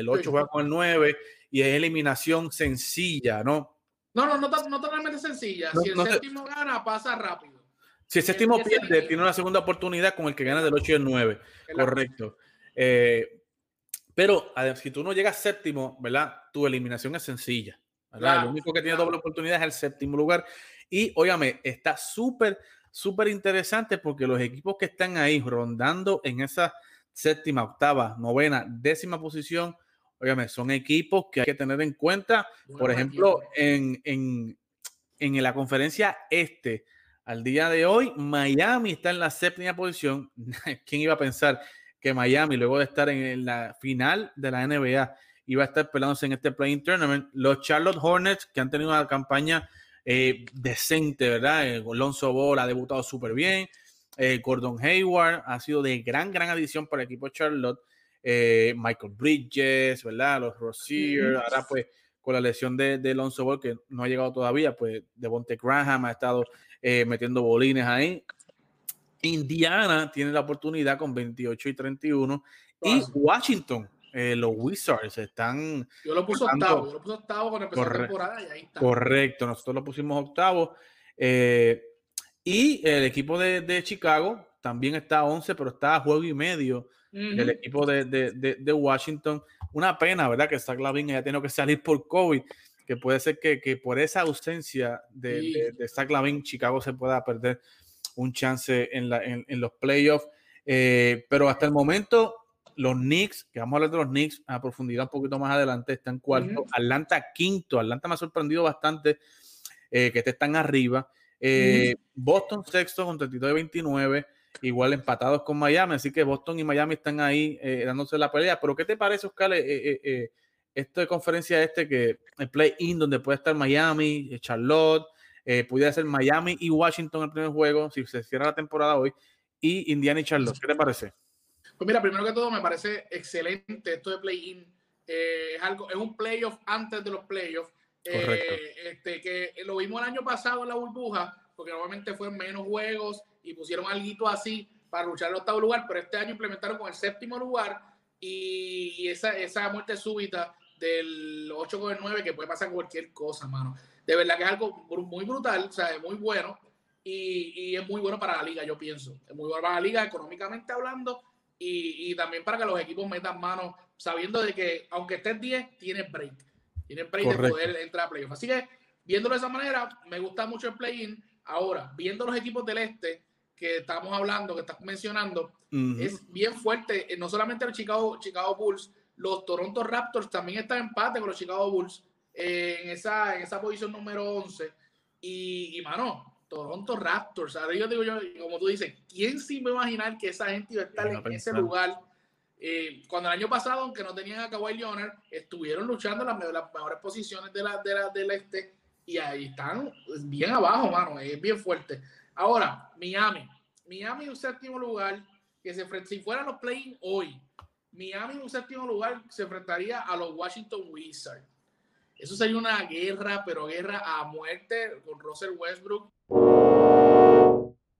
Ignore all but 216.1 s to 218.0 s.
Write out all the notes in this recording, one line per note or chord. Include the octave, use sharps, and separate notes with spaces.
D2 G#2 B2 D3 F#4 A#4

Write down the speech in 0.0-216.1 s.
el 8 juega con el 9, y es eliminación sencilla, ¿no? No, no, no, no totalmente sencilla. si el séptimo gana, pasa rápido. Si el séptimo pierde, tiene una segunda oportunidad con el que gana del 8 y el 9. Correcto. Eh, pero si tú no llegas séptimo, ¿verdad? Tu eliminación es sencilla. ¿verdad? el único que tiene doble oportunidad es el séptimo lugar. Y óyame, está súper, súper interesante porque los equipos que están ahí rondando en esa séptima, octava, novena, décima posición, óyame, son equipos que hay que tener en cuenta. Por ejemplo, en, en, en la conferencia este, al día de hoy, Miami está en la séptima posición. ¿Quién iba a pensar que Miami, luego de estar en la final de la NBA, iba a estar peleándose en este playing tournament? Los Charlotte Hornets, que han tenido una campaña eh, decente, ¿verdad? Eh, Alonso Ball ha debutado súper bien. Eh, Gordon Hayward ha sido de gran, gran adición para el equipo de Charlotte. Michael Bridges, ¿verdad? Los Rozier. Ahora, pues, con la lesión de, de, Alonso Ball, que no ha llegado todavía, pues, Devonte Graham ha estado metiendo bolines ahí. Indiana tiene la oportunidad con 28 y 31. Y Washington eh, los Wizards están. Yo lo puse octavo, yo lo puse octavo con empezó la temporada y ahí está. Correcto, nosotros lo pusimos octavo. Eh, y el equipo de, Chicago también está a 11, pero está a juego y medio del equipo de, Washington. Una pena, ¿verdad? Que Zach Lavin haya tenido que salir por COVID, que puede ser que, por esa ausencia de, de, Zach Lavin, Chicago se pueda perder un chance en, la, en, los playoffs. Eh, pero hasta el momento, los Knicks, que vamos a hablar de los Knicks a profundidad un poquito más adelante, están cuarto. Atlanta quinto. Atlanta me ha sorprendido bastante eh, que esté tan arriba. Eh, Boston sexto con 32 de 29, igual empatados con Miami. Así que Boston y Miami están ahí eh, dándose la pelea. Pero ¿qué te parece, Oscar? esto de conferencia este que el play-in donde puede estar Miami, Charlotte, pudiera ser Miami y Washington el primer juego, si se cierra la temporada hoy, y Indiana y Charlotte. ¿Qué te parece? Pues mira, primero que todo me parece excelente esto de play-in. Eh, es algo, es un playoff antes de los playoffs. Eh, este, que lo vimos el año pasado en la burbuja, porque normalmente fueron menos juegos y pusieron algo así para luchar el octavo lugar, pero este año implementaron con el séptimo lugar y esa, esa muerte súbita del 8 con el 9 que puede pasar cualquier cosa, mano. De verdad que es algo muy brutal, o sea, muy bueno. y, es muy bueno para la liga, yo pienso. Es muy bueno para la liga económicamente hablando y, también para que los equipos metan manos sabiendo de que aunque estés 10, tienes break. Tienes break de poder entrar a playoff. Así que viéndolo de esa manera, me gusta mucho el play-in. Ahora, viendo los equipos del este que estamos hablando, que estás mencionando, es bien fuerte. Eh, no solamente los Chicago, Chicago Bulls, los Toronto Raptors también están en empate con los Chicago Bulls eh, en, esa, en esa posición número 11. Y, y mano, Toronto Raptors. Ahora yo digo yo, como tú dices, ¿quién se iba a imaginar que esa gente iba a estar en ese lugar? Eh, cuando el año pasado, aunque no tenían a Kawhi Leonard, estuvieron luchando en las, las mejores posiciones de la, de la, del este y ahí están bien abajo, mano, es bien fuerte. Ahora, Miami. Miami un séptimo lugar que se si fueran los play hoy, Miami un séptimo lugar se enfrentaría a los Washington Wizards. Eso sería una guerra, pero guerra a muerte con Russell Westbrook